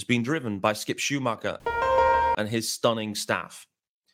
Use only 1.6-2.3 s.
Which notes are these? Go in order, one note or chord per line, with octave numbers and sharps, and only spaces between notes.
A#4
C5
A#4
C5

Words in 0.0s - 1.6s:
has been driven by Skip Schumaker